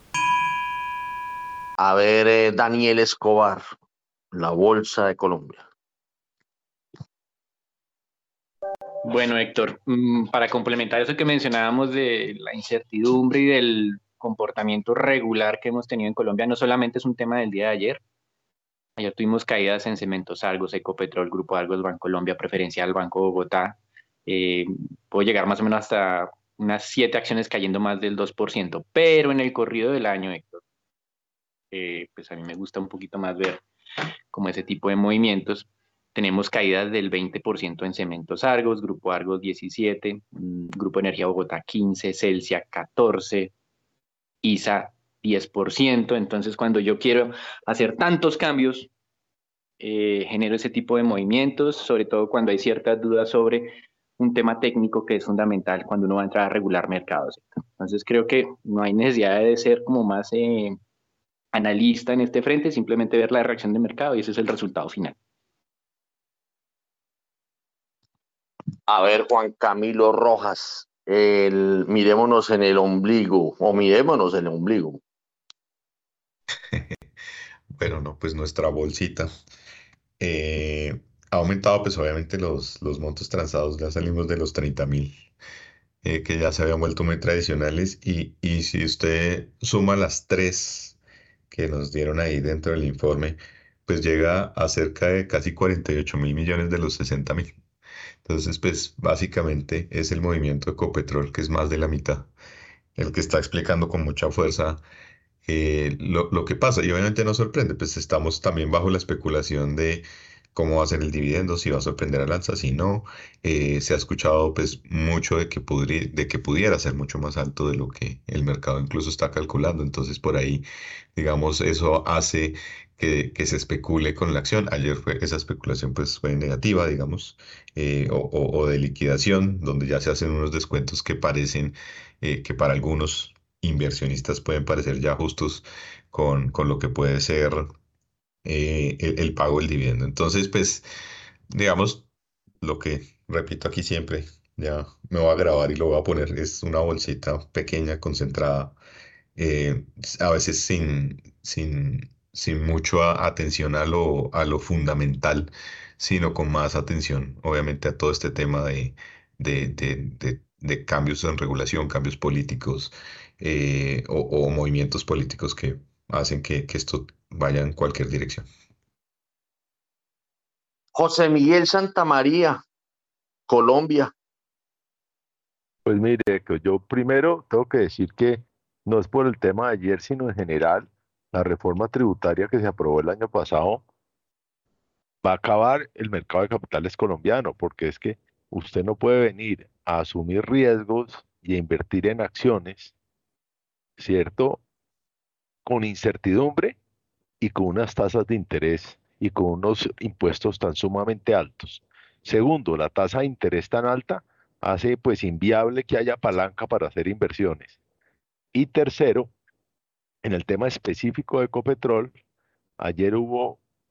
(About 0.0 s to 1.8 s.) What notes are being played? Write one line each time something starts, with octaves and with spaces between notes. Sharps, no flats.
B5 G#6 D7 D#7 F7 G7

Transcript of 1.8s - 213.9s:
A ver, eh, Daniel Escobar, la Bolsa de Colombia. Bueno, Héctor, mm, para complementar eso que mencionábamos de la incertidumbre y del comportamiento regular que hemos tenido en Colombia, no solamente es un tema del día de ayer. Ayer tuvimos caídas en Cementos Argos, Ecopetrol, Grupo Argos, Colombia, Preferencial, Banco Bogotá. Eh, puedo llegar más o menos hasta unas siete acciones cayendo más del 2%, pero en el corrido del año, Héctor, eh, pues a mí me gusta un poquito más ver como ese tipo de movimientos. Tenemos caídas del 20% en Cementos Argos, Grupo Argos 17, mm, Grupo Energía Bogotá 15, Celsia 14, ISA 10%. Entonces, cuando yo quiero hacer tantos cambios, eh, genero ese tipo de movimientos, sobre todo cuando hay ciertas dudas sobre un tema técnico que es fundamental cuando uno va a entrar a regular mercados. Entonces creo que no hay necesidad de ser como más eh, analista en este frente, simplemente ver la reacción de mercado y ese es el resultado final. A ver, Juan Camilo Rojas, el, mirémonos en el ombligo, o mirémonos en el ombligo. bueno, no, pues nuestra bolsita. Eh, ha aumentado pues obviamente los, los montos transados, ya salimos de los 30 mil, eh, que ya se habían vuelto muy tradicionales y, y, si usted suma las tres que nos dieron ahí dentro del informe, pues llega a cerca de casi 48 mil millones de los 60 mil. Entonces, pues básicamente es el movimiento Ecopetrol, que es más de la mitad, el que está explicando con mucha fuerza eh, lo, lo, que pasa. Y obviamente nos sorprende, pues estamos también bajo la especulación de cómo va a ser el dividendo, si va a sorprender al alza, si no. Eh, se ha escuchado pues mucho de que, de que pudiera ser mucho más alto de lo que el mercado incluso está calculando. Entonces por ahí, digamos, eso hace que, se especule con la acción. Ayer fue, esa especulación pues fue negativa, digamos, eh, o, de liquidación, donde ya se hacen unos descuentos que parecen eh, que para algunos inversionistas pueden parecer ya justos con, con lo que puede ser eh, el, pago del dividendo. Entonces, pues, digamos, lo que repito aquí siempre, ya me voy a grabar y lo voy a poner, es una bolsita pequeña, concentrada, eh, a veces sin, sin, sin atención a lo, a lo fundamental, sino con más atención, obviamente, a todo este tema de, de, cambios en regulación, cambios políticos eh, o, movimientos políticos que hacen que, que esto vaya en cualquier dirección. José Miguel Santamaría, Colombia. Pues mire, yo primero tengo que decir que no es por el tema de ayer, sino en general, la reforma tributaria que se aprobó el año pasado va a acabar el mercado de capitales colombiano, porque es que usted no puede venir a asumir riesgos y a invertir en acciones, ¿cierto? Con incertidumbre y con unas tasas de interés y con unos impuestos tan sumamente altos. Segundo, la tasa de interés tan alta hace pues inviable que haya palanca para hacer inversiones. Y tercero, en el tema específico de Ecopetrol, ayer hubo